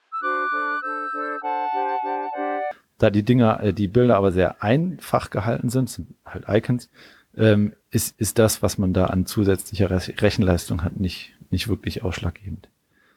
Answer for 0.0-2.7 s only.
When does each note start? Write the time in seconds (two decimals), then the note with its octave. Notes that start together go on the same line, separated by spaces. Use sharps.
0.12 E6
0.20 D4 F#4 C5 D6 F#6
0.50 D4 A4 C5
0.80 D4 A4 C5 E6 G6
1.11 D4 A4 C5
1.40 D4 A4 C5 F#5 A5
1.71 D4 G4 C5
2.01 D4 G4 C5
2.31 D4 G4 C5 D5 F#5